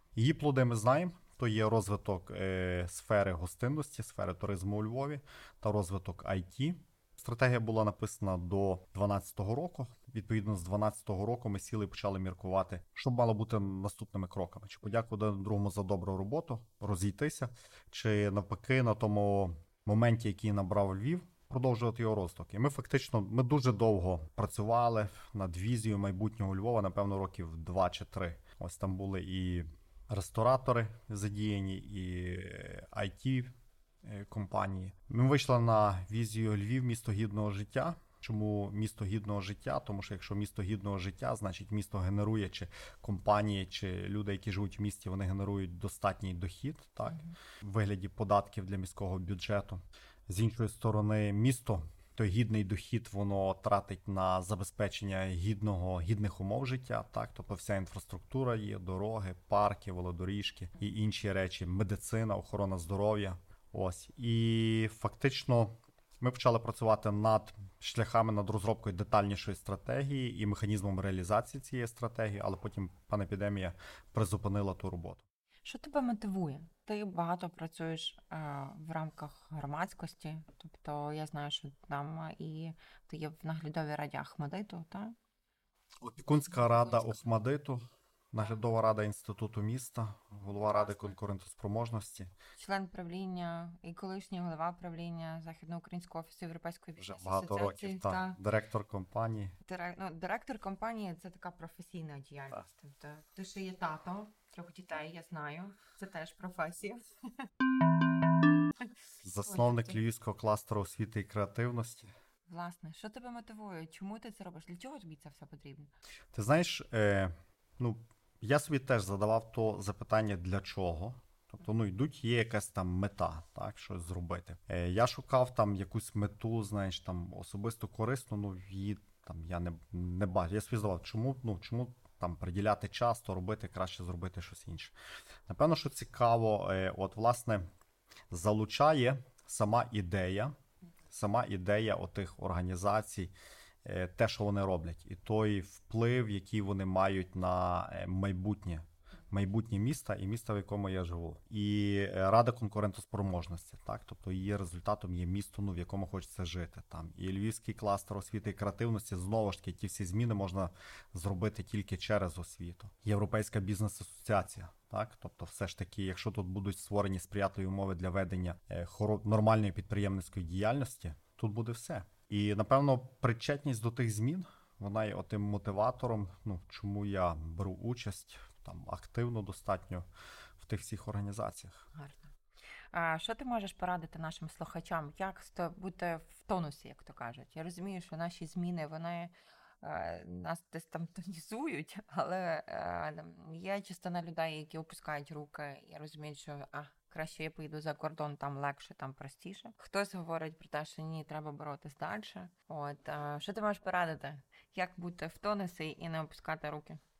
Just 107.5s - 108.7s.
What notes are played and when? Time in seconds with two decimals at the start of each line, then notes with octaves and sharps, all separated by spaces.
107.60 C4
107.81 E3
108.01 C4
108.22 E3
108.43 D4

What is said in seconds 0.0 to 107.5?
Її плоди ми знаємо. То є розвиток е, сфери гостинності, сфери туризму у Львові та розвиток IT. Стратегія була написана до 2012 року. Відповідно, з 2012 року ми сіли і почали міркувати, що мало бути наступними кроками: чи подякувати другому за добру роботу, розійтися, чи навпаки на тому моменті, який набрав Львів, продовжувати його розвиток. І ми фактично ми дуже довго працювали над візією майбутнього Львова, напевно, років 2 чи 3. Ось там були і ресторатори задіяні, і IT е, компанії. Ми вийшли на візію Львів, місто гідного життя. Чому місто гідного життя? Тому що якщо місто гідного життя, значить місто генерує чи компанії, чи люди, які живуть в місті, вони генерують достатній дохід, так в вигляді податків для міського бюджету. З іншої сторони, місто той гідний дохід воно тратить на забезпечення гідного гідних умов життя. Так, тобто вся інфраструктура є, дороги, парки, велодоріжки і інші речі, медицина, охорона здоров'я. Ось і фактично. Ми почали працювати над шляхами над розробкою детальнішої стратегії і механізмом реалізації цієї стратегії, але потім панепідемія призупинила ту роботу. Що тебе мотивує? Ти багато працюєш е, в рамках громадськості, тобто я знаю, що там е, і ти є в наглядовій раді Ахмадиту, так? Опікунська рада Охмадиту, наглядова рада інституту міста, голова ради конкурентоспроможності. Член правління і колишній голова правління Західноукраїнського офісу Європейської Вже багато років. Та, директор компанії. Дирек- ну, директор компанії це така професійна діяльність. Тобто ти ще є тато трьох дітей, я знаю. Це теж професія.